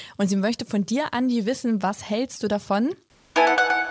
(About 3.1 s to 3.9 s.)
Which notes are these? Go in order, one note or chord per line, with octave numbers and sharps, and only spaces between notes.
B3 E4 A4 G#5
F#5
F#5
F#5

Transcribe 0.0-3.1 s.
Und sie möchte von dir, Andi, wissen, was hältst du davon?